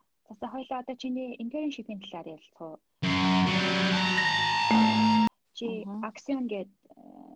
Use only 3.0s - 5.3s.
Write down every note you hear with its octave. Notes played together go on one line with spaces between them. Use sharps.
F#2
F#3 G3
A5 A#5
A#6
A3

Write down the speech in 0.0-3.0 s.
засаа хоёлаа одоо чиний internship-ийн талаар ярилцах уу?